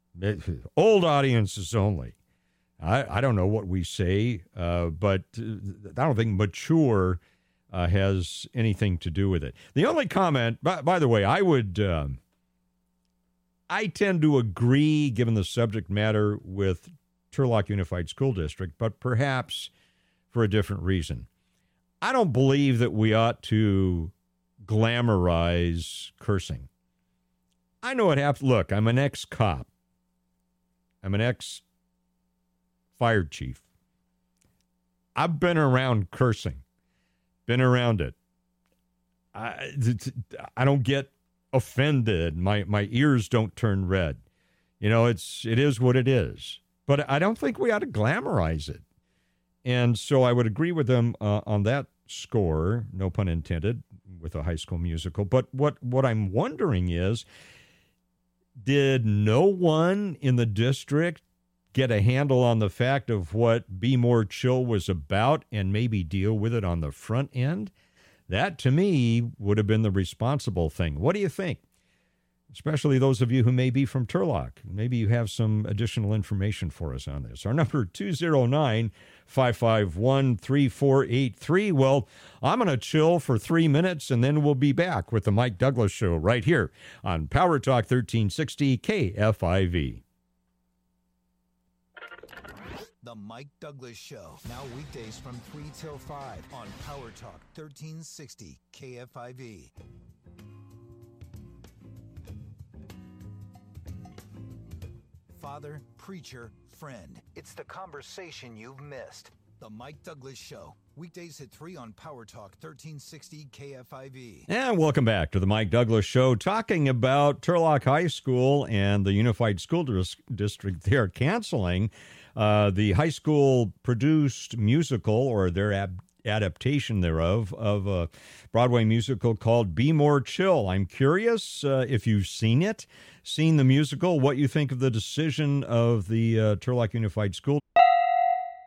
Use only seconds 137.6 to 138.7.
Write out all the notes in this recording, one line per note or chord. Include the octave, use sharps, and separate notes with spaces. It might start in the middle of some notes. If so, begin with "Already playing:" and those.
F5 F#5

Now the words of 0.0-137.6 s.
old audiences only. I, I don't know what we say, uh, but I don't think mature uh, has anything to do with it. The only comment, by, by the way, I would, um, I tend to agree, given the subject matter, with Turlock Unified School District, but perhaps for a different reason. I don't believe that we ought to glamorize cursing. I know what happens. Look, I'm an ex cop, I'm an ex fire chief. I've been around cursing been around it. I, I don't get offended. My my ears don't turn red. You know, it's it is what it is. But I don't think we ought to glamorize it. And so I would agree with them uh, on that score, no pun intended, with a high school musical. But what what I'm wondering is did no one in the district get a handle on the fact of what Be More Chill was about and maybe deal with it on the front end? That to me would have been the responsible thing. What do you think? Especially those of you who may be from Turlock. Maybe you have some additional information for us on this. Our number 209 551 3483. Well, I'm going to chill for three minutes and then we'll be back with the Mike Douglass Show right here on Power Talk 1360 KFIV. The Mike Douglass Show. Now weekdays from 3 till 5 on Power Talk 1360 KFIV. Father, preacher, friend. It's the conversation you've missed. The Mike Douglass Show. Weekdays at 3 on Power Talk 1360 KFIV. And welcome back to the Mike Douglass Show, talking about Turlock High School and the Unified School Dis- District. They are canceling uh, the high school produced musical or their ab- adaptation thereof of a Broadway musical called Be More Chill. I'm curious uh, if you've seen it, seen the musical, what you think of the decision of the uh, Turlock Unified School